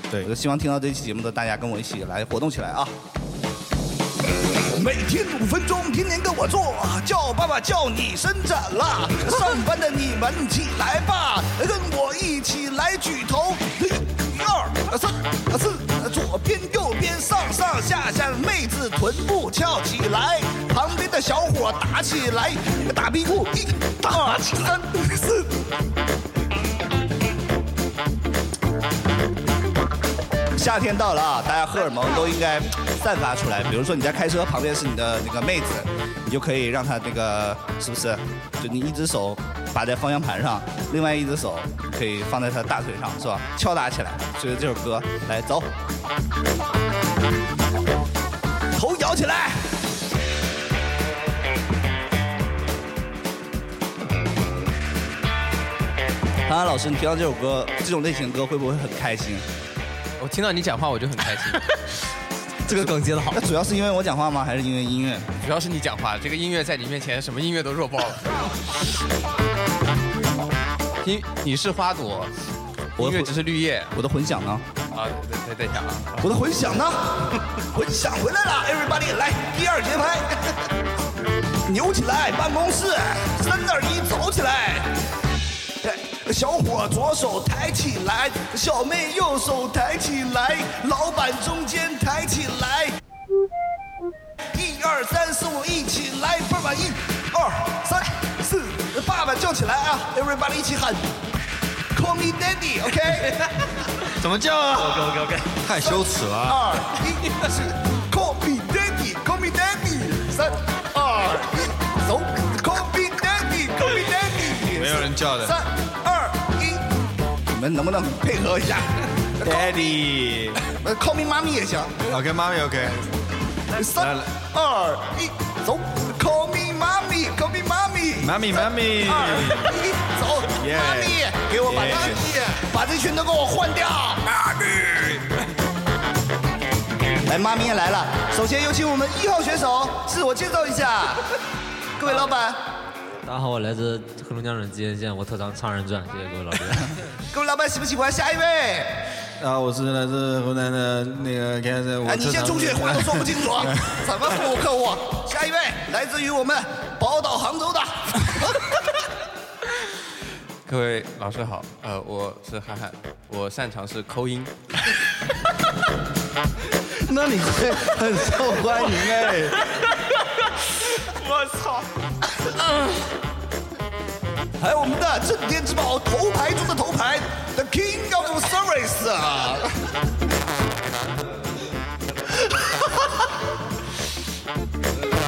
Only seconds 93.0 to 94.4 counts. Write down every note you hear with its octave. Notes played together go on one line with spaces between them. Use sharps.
G5
G4
F5
G5
F4
D#5